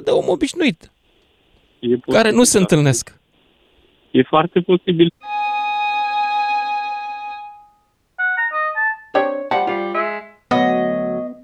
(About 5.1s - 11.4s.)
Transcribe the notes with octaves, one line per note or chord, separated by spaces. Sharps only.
G#5 D#6
F#5
A#5
D#5
A5
C4 D4 G4 C#5
F3 G3 F#5
G3 F4
G#3 E5
D2 F#3 B3 D#5 F#5